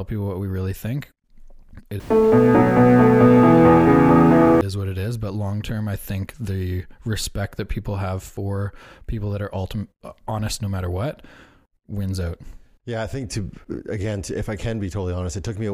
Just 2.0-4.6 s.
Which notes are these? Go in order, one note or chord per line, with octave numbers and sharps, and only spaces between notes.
A3
B2
F#3
B2
A3
B2
E3
E2
C#3
E2
E3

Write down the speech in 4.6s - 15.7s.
is what it is. But long term, I think the respect that people have for people that are ultim- honest no matter what wins out. Yeah, I think to again, to, if I can be totally honest, it took me a